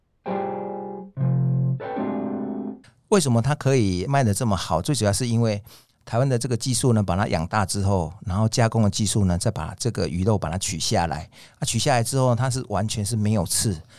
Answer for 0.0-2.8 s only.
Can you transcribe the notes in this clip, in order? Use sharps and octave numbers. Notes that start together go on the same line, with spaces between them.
G3 F4 G4 G#4 C5 G5
C3 F3
A4 B4 C#5 F5 G5
G#3 A3 C4 D4 F#4 G4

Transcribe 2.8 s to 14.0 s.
为什么它可以卖的这么好？最主要是因为台湾的这个技术呢，把它养大之后，然后加工的技术呢，再把这个鱼肉把它取下来。啊，取下来之后，它是完全是没有刺。